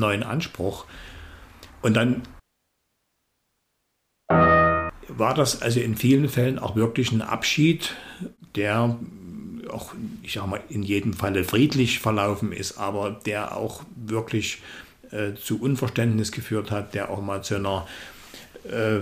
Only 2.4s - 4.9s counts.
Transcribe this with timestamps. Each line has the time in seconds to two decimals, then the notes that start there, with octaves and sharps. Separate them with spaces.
4.30 E2 D#5